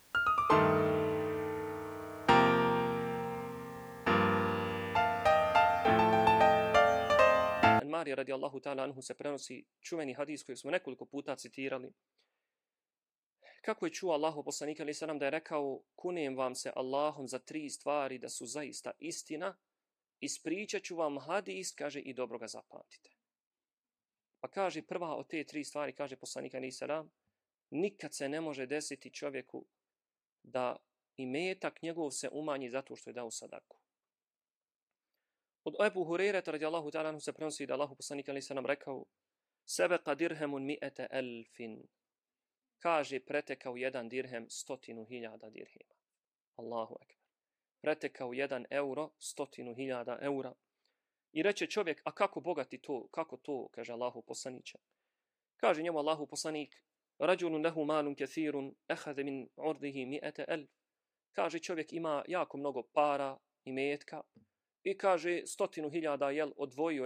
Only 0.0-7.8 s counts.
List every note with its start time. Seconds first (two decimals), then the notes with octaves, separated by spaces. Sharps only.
0.15 F6
0.27 D#6
0.38 D6
0.50 G2 D#3 A3 A5 C6
2.28 C3 F3 A#3 G5 A#5
4.06 G2 F3 A#3
4.95 F5 A5
5.25 D#5 G5
5.55 F5 A5
5.85 A2 F3 A3 G5
5.99 A5
6.13 G5
6.27 A5
6.40 D#5 G5
6.74 D5 F5
7.10 D5
7.19 C5 D#5
7.63 A2 F5 A5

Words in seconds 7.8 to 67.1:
Enmari radijallahu ta'ala anhu se prenosi čuveni hadis koji smo nekoliko puta citirali. kako je čuo Allahu poslanika ali nam da je rekao kunem vam se Allahom za tri stvari da su zaista istina, ispričat ću vam hadis, kaže i dobro ga zapamtite. Pa kaže prva od te tri stvari, kaže poslanika ali nam, nikad se ne može desiti čovjeku da i metak njegov se umanji zato što je dao sadaku. Od Ebu Hureyre, radijallahu ta'ala, se prenosi da Allahu poslanik ali nam rekao sebe qadirhemun mi'ete elfin kaže pretekao jedan dirhem stotinu hiljada dirhima. Allahu ekber. Pretekao jedan euro stotinu hiljada eura. I reče čovjek, a kako bogati to, kako to, kaže Allahu poslaniće. Kaže njemu Allahu poslanik, rađulun lehu malun kathirun, ehade min urdihi mi'ete elf. Kaže čovjek ima jako mnogo para i metka i kaže stotinu hiljada jel odvojio